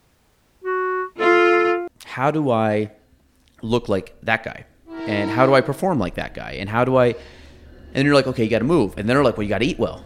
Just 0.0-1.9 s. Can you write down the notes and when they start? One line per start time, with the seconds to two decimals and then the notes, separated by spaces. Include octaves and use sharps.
0.64 F#4
1.20 F4 A4